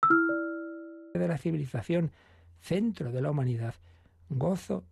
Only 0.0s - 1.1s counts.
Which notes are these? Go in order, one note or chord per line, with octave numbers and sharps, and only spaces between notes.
E6
E4 F6
D5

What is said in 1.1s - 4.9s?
y de la civilización, centro de la humanidad, gozo